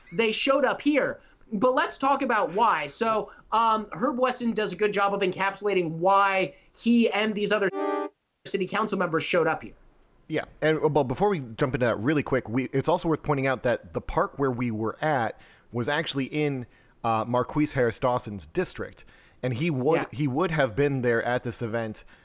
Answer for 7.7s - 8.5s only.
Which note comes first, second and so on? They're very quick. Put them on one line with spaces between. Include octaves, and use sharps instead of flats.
G4 D4 D#4 G#4